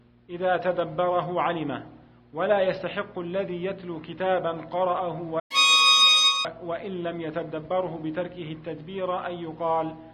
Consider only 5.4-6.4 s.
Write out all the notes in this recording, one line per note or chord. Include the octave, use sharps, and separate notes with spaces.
C#6 D#6